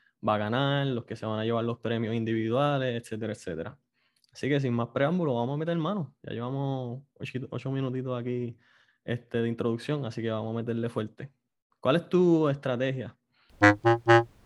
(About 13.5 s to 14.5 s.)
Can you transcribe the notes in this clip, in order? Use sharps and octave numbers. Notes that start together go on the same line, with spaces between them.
G#2
A#2
A#2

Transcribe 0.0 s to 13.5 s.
va a ganar, los que se van a llevar los premios individuales, etcétera, etcétera. Así que sin más preámbulo, vamos a meter mano. Ya llevamos ocho minutitos aquí este, de introducción, así que vamos a meterle fuerte. ¿Cuál es tu estrategia